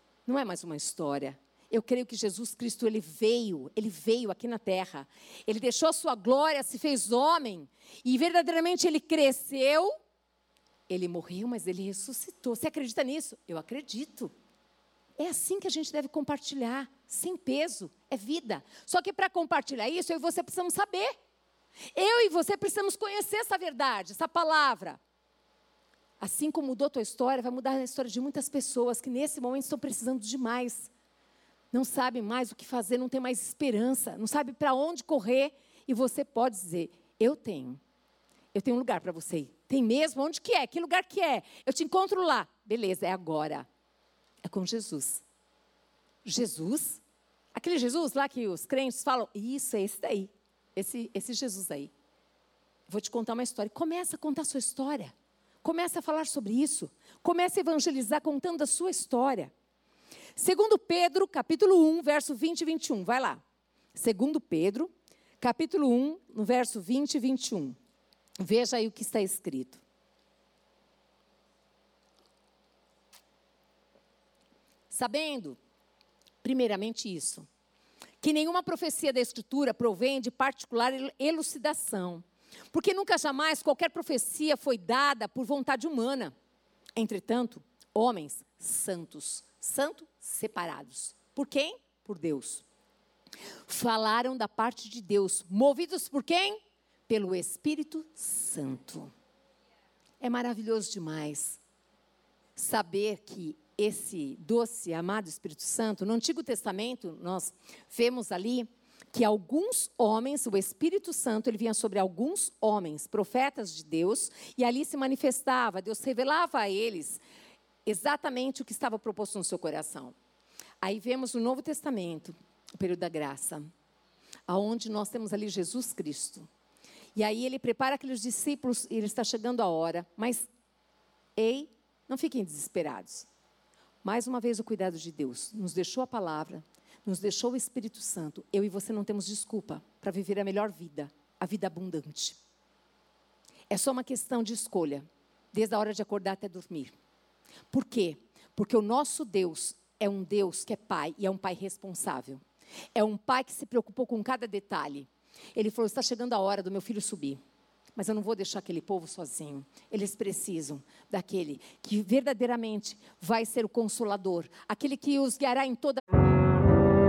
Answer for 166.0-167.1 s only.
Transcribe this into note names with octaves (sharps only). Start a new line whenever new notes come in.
F#1 E2 C#3 E3 F#3
F#1 E2 C#3 E3 G3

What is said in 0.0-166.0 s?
Não é mais uma história. Eu creio que Jesus Cristo ele veio, ele veio aqui na terra. Ele deixou a sua glória, se fez homem e verdadeiramente ele cresceu. Ele morreu, mas ele ressuscitou. Você acredita nisso? Eu acredito. É assim que a gente deve compartilhar, sem peso, é vida. Só que para compartilhar isso, eu e você precisamos saber. Eu e você precisamos conhecer essa verdade, essa palavra. Assim como mudou a tua história, vai mudar a história de muitas pessoas que nesse momento estão precisando de mais não sabe mais o que fazer, não tem mais esperança, não sabe para onde correr, e você pode dizer: Eu tenho. Eu tenho um lugar para você ir. Tem mesmo? Onde que é? Que lugar que é? Eu te encontro lá. Beleza, é agora. É com Jesus. Jesus? Aquele Jesus lá que os crentes falam, isso, é esse daí. Esse, esse Jesus aí. Vou te contar uma história. Começa a contar a sua história. Comece a falar sobre isso. Comece a evangelizar contando a sua história. Segundo Pedro, capítulo 1, verso 20 e 21. Vai lá. Segundo Pedro, capítulo 1, no verso 20 e 21. Veja aí o que está escrito. Sabendo, primeiramente isso, que nenhuma profecia da Escritura provém de particular elucidação, porque nunca jamais qualquer profecia foi dada por vontade humana. Entretanto, homens santos, santo separados. Por quem? Por Deus. Falaram da parte de Deus, movidos por quem? Pelo Espírito Santo. É maravilhoso demais saber que esse doce, amado Espírito Santo, no Antigo Testamento, nós vemos ali que alguns homens, o Espírito Santo, ele vinha sobre alguns homens, profetas de Deus, e ali se manifestava, Deus revelava a eles exatamente o que estava proposto no seu coração. Aí vemos no Novo Testamento, o período da graça, aonde nós temos ali Jesus Cristo. E aí ele prepara aqueles discípulos e ele está chegando a hora, mas ei, não fiquem desesperados. Mais uma vez o cuidado de Deus nos deixou a palavra, nos deixou o Espírito Santo. Eu e você não temos desculpa para viver a melhor vida, a vida abundante. É só uma questão de escolha, desde a hora de acordar até dormir. Por quê? Porque o nosso Deus é um Deus que é pai e é um pai responsável. É um pai que se preocupou com cada detalhe. Ele falou: está chegando a hora do meu filho subir. Mas eu não vou deixar aquele povo sozinho. Eles precisam daquele que verdadeiramente vai ser o consolador, aquele que os guiará em toda